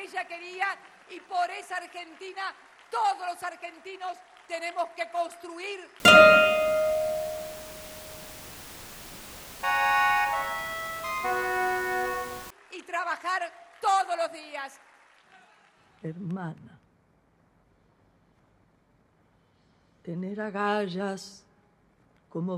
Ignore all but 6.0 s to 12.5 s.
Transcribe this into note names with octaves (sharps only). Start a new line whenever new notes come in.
D#5 F5
C#5 F#5 G#5 A#5
E5
C6 D#6
B3 F#4